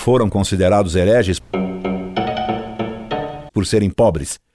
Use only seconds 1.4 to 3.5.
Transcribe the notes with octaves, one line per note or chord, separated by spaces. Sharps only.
F#2
F#2
A2 F#5
D#5
F#5
A2
A2
D3 D#5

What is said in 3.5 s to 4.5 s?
por serem pobres.